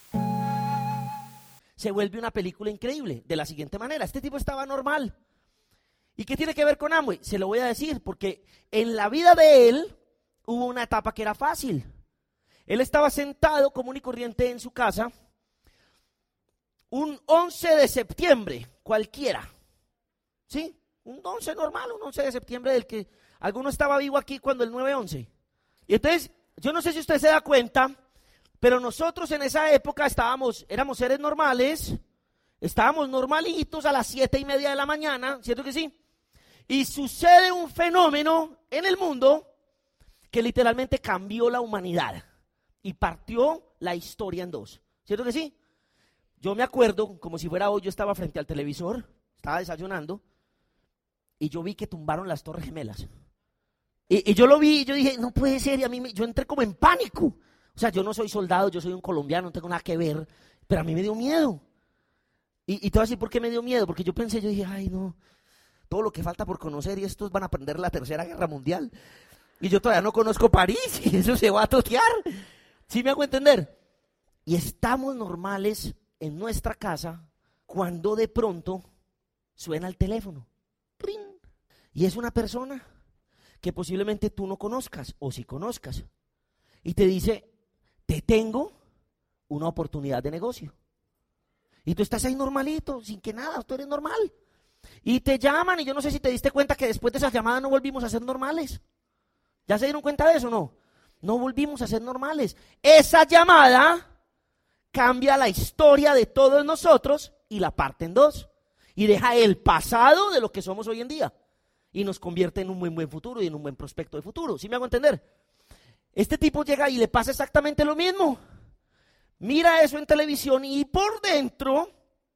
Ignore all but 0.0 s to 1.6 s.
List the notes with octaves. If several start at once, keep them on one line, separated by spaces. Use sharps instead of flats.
C3 F#3 A3 G#5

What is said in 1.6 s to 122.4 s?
se vuelve una película increíble. De la siguiente manera, este tipo estaba normal. ¿Y qué tiene que ver con Amway? Se lo voy a decir, porque en la vida de él hubo una etapa que era fácil. Él estaba sentado común y corriente en su casa un 11 de septiembre, cualquiera. ¿Sí? Un 11 normal, un 11 de septiembre del que alguno estaba vivo aquí cuando el 9-11. Y entonces, yo no sé si usted se da cuenta, pero nosotros en esa época estábamos, éramos seres normales, estábamos normalitos a las siete y media de la mañana, ¿cierto que sí? Y sucede un fenómeno en el mundo que literalmente cambió la humanidad y partió la historia en dos, ¿cierto que sí? Yo me acuerdo, como si fuera hoy, yo estaba frente al televisor, estaba desayunando, y yo vi que tumbaron las torres gemelas. Y, yo lo vi y yo dije, no puede ser, y a mí me, yo entré como en pánico. O sea, yo no soy soldado, yo soy un colombiano, no tengo nada que ver, pero a mí me dio miedo. Y, y te voy a decir por qué me dio miedo, porque yo pensé, yo dije, ay no, todo lo que falta por conocer y estos van a aprender la Tercera Guerra Mundial. Y yo todavía no conozco París y eso se va a totear. ¿Sí me hago entender? Y estamos normales en nuestra casa cuando de pronto suena el teléfono. Y es una persona que posiblemente tú no conozcas o si conozcas. Y te dice, te tengo una oportunidad de negocio. Y tú estás ahí normalito, sin que nada, tú eres normal. Y te llaman y yo no sé si te diste cuenta que después de esa llamada no volvimos a ser normales. ¿Ya se dieron cuenta de eso o no? No volvimos a ser normales. Esa llamada cambia la historia de todos nosotros y la parte en dos. Y deja el pasado de lo que somos hoy en día. Y nos convierte en un buen buen futuro y en un buen prospecto de futuro. ¿Sí me hago entender? Este tipo llega y le pasa exactamente lo mismo. Mira eso en televisión y por dentro